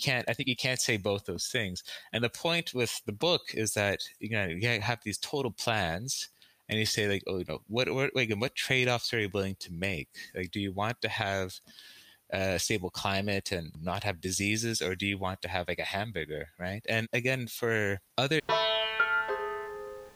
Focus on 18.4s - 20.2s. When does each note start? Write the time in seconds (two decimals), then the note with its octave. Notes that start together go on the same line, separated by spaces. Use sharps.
18.49 A3 E5 B5
19.00 F6
19.28 G#4 C5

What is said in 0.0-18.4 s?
can't. I think you can't say both those things. And the point with the book is that you know you have these total plans and you say like, oh, you know, what what like, what trade offs are you willing to make? Like, do you want to have a stable climate and not have diseases, or do you want to have like a hamburger, right? And again, for other